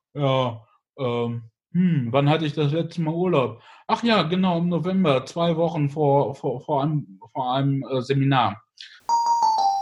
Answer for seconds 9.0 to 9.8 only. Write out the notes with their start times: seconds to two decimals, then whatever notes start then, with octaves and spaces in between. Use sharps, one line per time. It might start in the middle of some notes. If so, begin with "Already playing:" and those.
9.09 A#5
9.26 A#5
9.43 A5
9.58 G5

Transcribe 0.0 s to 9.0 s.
ja, ähm, hm, wann hatte ich das letzte Mal Urlaub? Ach ja, genau, im November, zwei Wochen vor, vor, vor einem, vor einem äh, Seminar.